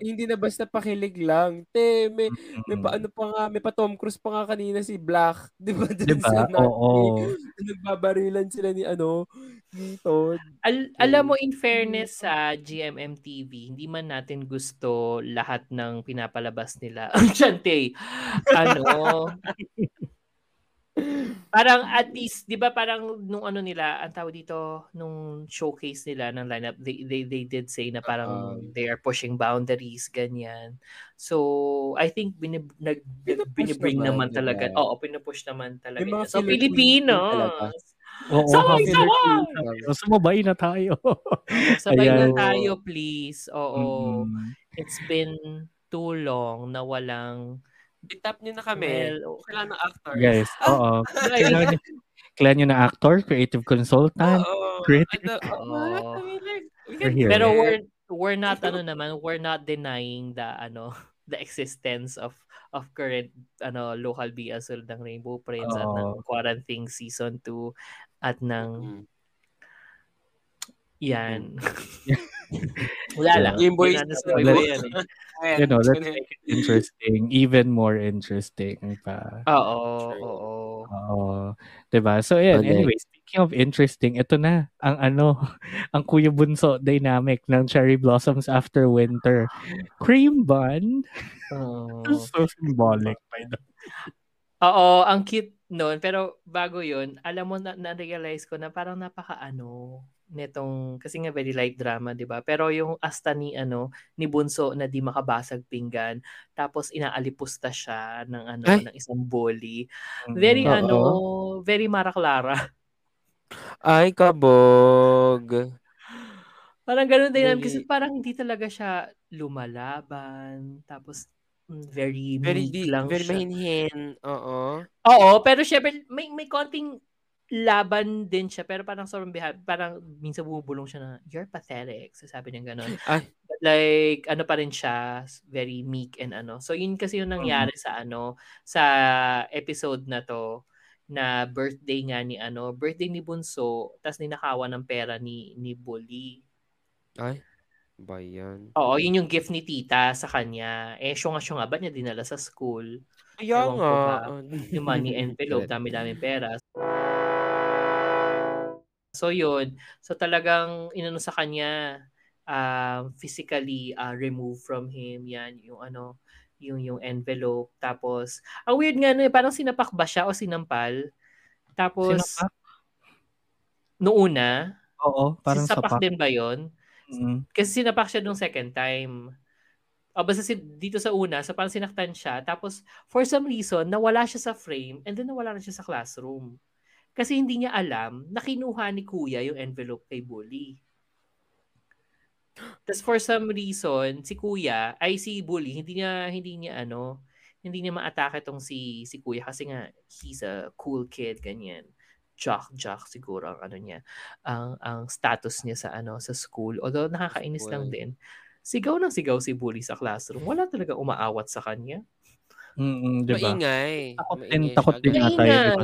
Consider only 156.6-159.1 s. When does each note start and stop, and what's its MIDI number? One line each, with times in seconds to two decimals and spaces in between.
156.78 158.72 33
156.78 158.72 49
156.78 158.72 64
156.78 158.72 71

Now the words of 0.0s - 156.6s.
Hindi na basta pakilig lang. Te, may, may Mm. pa, ano pa nga, may pa Tom Cruise pa nga kanina si Black. Diba? Dun Diba? sa. Oo. Nagbabarilan sila ni ano, ni Todd. Al- alam mo, in fairness sa GMM TV, hindi man natin gusto lahat ng pinapalabas nila. Chante, ano, parang at least, di ba parang nung ano nila, ang tawag dito, nung showcase nila ng lineup, they, they, they did say na parang Um, they are pushing boundaries, ganyan. So, I think binib, nag, binibring naman, naman, diba? talaga. Oo, pinupush naman talaga. Niya. So. Filipinos! Oo. Sabay, habang- sabay! So, sumabay na tayo. Sabay na Ayan. tayo, please. Oo. Mm-mm. It's been too long na walang I-tap nyo na kami. well, Kailangan ng actor. Guys, oo. Kailangan nyo, kailangan nyo na actor, creative consultant, Oo. critic. Ano, we We're here. pero we're we're not ano naman, we're not denying the ano the existence of of current ano local BSL ng Rainbow Prince at Oo. ng Quarantine season 2 at ng Mm. yan. Wala lang. Game ano, yan. Ayan, You know, let's ganun. make it interesting. Even more interesting pa. Oo, oo. Oo. 'Di ba? So, ayan. Okay. Anyway, speaking of interesting, ito na ang ano, ang Kuya Bunso dynamic ng Cherry Blossoms After Winter. Cream bun. Oo. so symbolic by the Oo, ang cute noon. Pero bago yun, alam mo, na, na-realize ko na parang napaka-ano, netong, kasi nga very light drama, di ba? Pero yung asta ni, ano, ni Bunso na di makabasag pinggan, tapos inaalipusta siya ng, ano, Ay. ng isang bully. Very, Oo. ano, very Mara Clara. Ay, kabog. Parang ganun din Very- kasi parang hindi talaga siya lumalaban, tapos mm, very, Very, meek lang very siya. mahinhin. Oo. Oo, pero syempre may may konting laban din siya pero parang sobrang beha- parang minsan bumubulong siya na you're pathetic. Sasabi niya ganun. Ay. But like ano pa rin siya, very meek and ano. So yun kasi yung nangyari sa ano sa episode na to na birthday nga ni ano, birthday ni Bunso, tas ninakawan ng pera ni ni Bully. Ay. Ba yan? Oo, yun yung gift ni tita sa kanya. Eh, syunga syunga ba niya dinala sa school? Kaya Ewan nga. ba. yung money envelope, dami-dami pera.